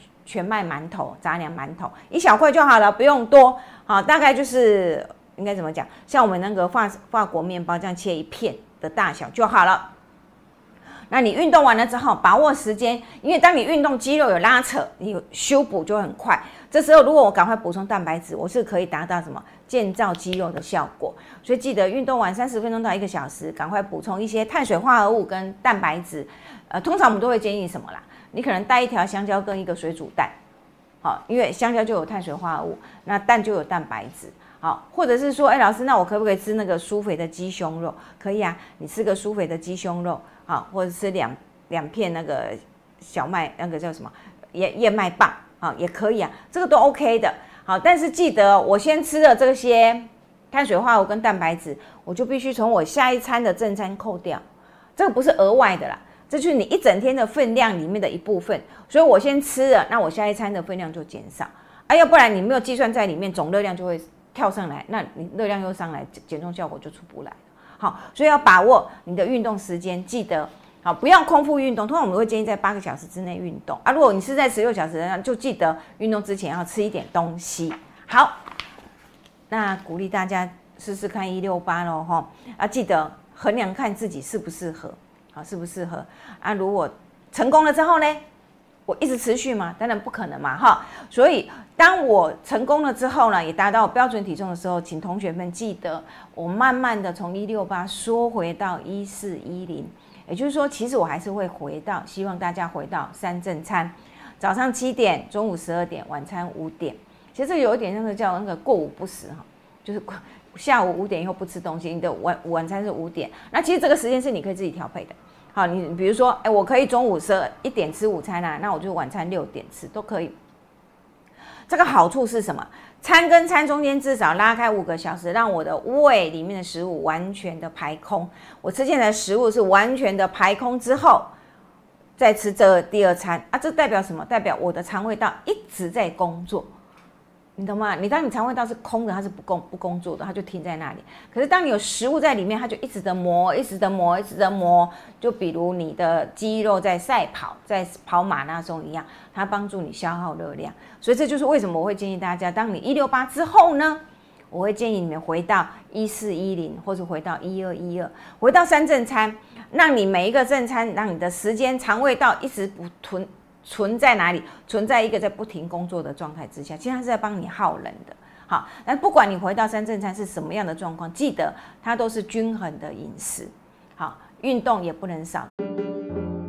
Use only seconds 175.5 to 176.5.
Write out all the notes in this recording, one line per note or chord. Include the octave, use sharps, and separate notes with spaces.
G3 D4
G3
D4
F2
G3